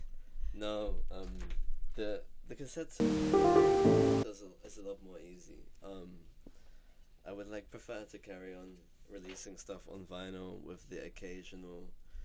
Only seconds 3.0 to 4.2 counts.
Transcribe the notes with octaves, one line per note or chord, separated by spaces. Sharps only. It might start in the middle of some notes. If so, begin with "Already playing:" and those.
Already playing: D#2 D#3 G3 A#3
G4
F4
G4
A1 A2 A3